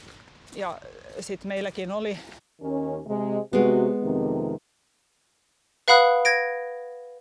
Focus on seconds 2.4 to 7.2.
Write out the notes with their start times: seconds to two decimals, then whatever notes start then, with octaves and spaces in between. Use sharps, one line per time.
2.61 D#2 D#3 C#4
3.07 C3 G#3
3.53 C3 G#3 B3 F#4
4.03 F2 C3 D#3
5.88 B4 F5 F#5 B5 D#6 F#6
6.25 G#6 A#6 D7